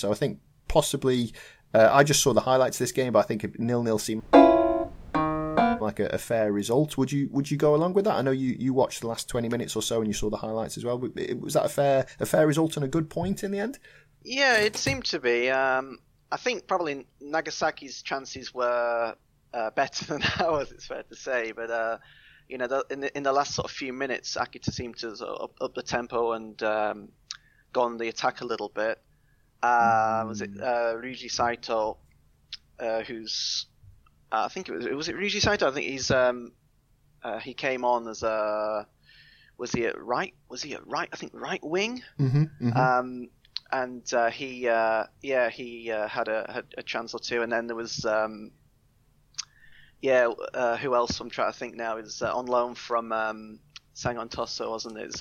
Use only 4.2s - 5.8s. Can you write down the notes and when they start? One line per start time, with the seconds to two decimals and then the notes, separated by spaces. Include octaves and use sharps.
4.33 C#4 E4 F4 B4
5.15 D#3
5.57 A#3 B3